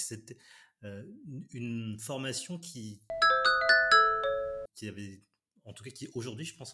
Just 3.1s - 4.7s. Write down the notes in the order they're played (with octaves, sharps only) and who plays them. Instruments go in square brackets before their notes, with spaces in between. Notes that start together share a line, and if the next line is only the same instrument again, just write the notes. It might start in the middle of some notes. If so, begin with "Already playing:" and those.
Already playing: [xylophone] E5
E6 G#6
C5
D#6 F#6
E5
F#6 A6
A4 E6 G#6
C#5